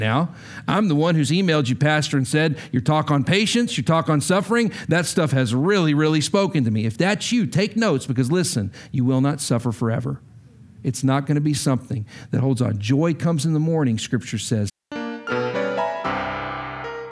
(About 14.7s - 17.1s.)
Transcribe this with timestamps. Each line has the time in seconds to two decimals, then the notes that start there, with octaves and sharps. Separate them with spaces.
14.92 A#3 D4
15.27 B2 B3 A4 F6
15.53 G3 C#4 B4 C#5 D5
15.77 E5 G#5 A#5 B5
16.04 C2 G2 C3 G4 E6
16.84 A#4